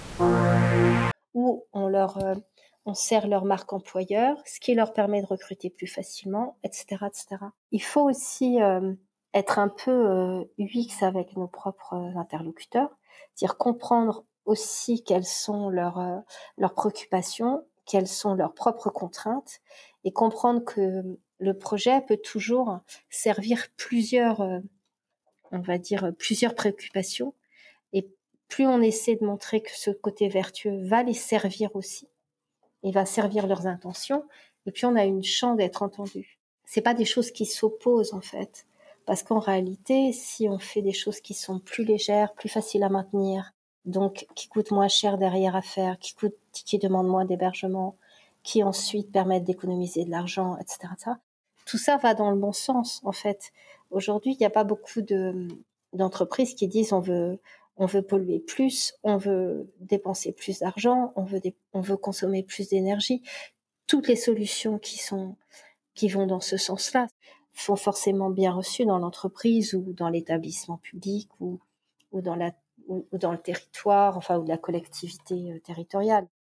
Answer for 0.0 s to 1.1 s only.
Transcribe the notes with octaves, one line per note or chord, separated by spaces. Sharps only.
A#2 F3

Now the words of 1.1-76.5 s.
ou on leur, euh, on sert leur marque employeur, ce qui leur permet de recruter plus facilement, etc., etc. Il faut aussi euh, être un peu euh, UX avec nos propres interlocuteurs, dire comprendre aussi quelles sont leurs, euh, leurs préoccupations, quelles sont leurs propres contraintes, et comprendre que le projet peut toujours servir plusieurs on va dire, plusieurs préoccupations. Et plus on essaie de montrer que ce côté vertueux va les servir aussi, et va servir leurs intentions, et puis on a une chance d'être entendu. C'est pas des choses qui s'opposent en fait. Parce qu'en réalité, si on fait des choses qui sont plus légères, plus faciles à maintenir, donc qui coûtent moins cher derrière à faire, qui coûtent, qui demandent moins d'hébergement, qui ensuite permettent d'économiser de l'argent, etc., Tout ça va dans le bon sens, en fait. Aujourd'hui, il n'y a pas beaucoup de d'entreprises qui disent on veut on veut polluer plus, on veut dépenser plus d'argent, on veut on veut consommer plus d'énergie. Toutes les solutions qui sont qui vont dans ce sens-là sont forcément bien reçues dans l'entreprise ou dans l'établissement public ou ou dans la ou, dans le territoire, enfin ou la collectivité euh, territoriale.